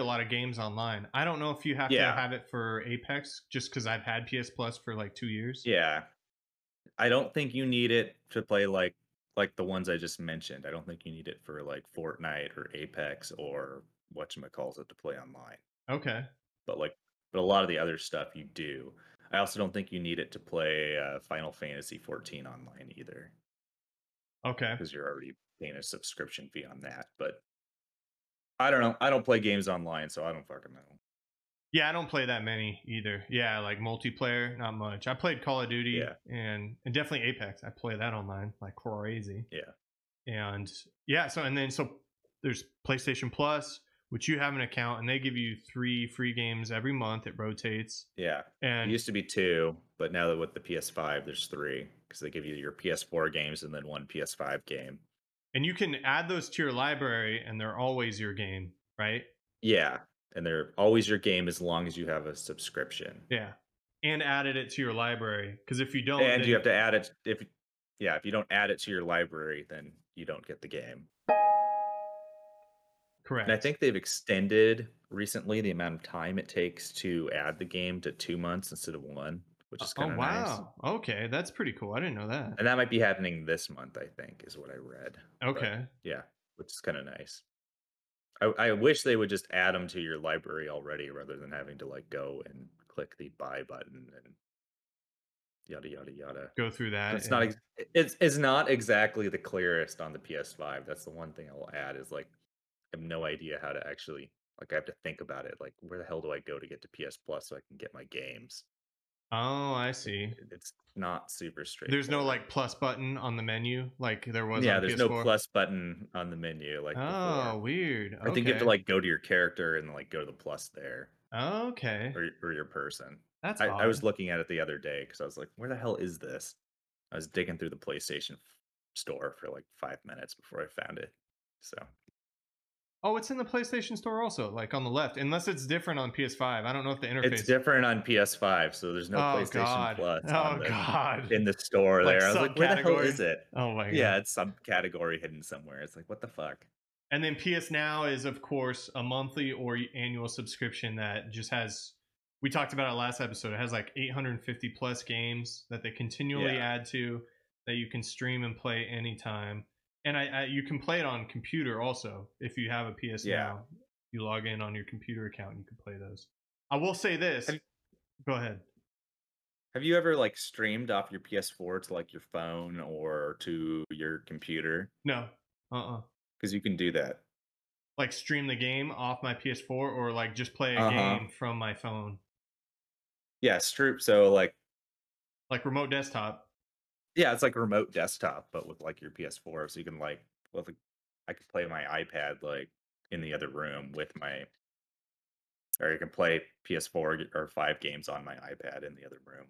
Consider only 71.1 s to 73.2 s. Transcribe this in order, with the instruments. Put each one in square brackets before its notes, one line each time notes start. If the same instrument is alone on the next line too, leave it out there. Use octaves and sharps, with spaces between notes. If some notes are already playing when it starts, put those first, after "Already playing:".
[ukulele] D#5 G#5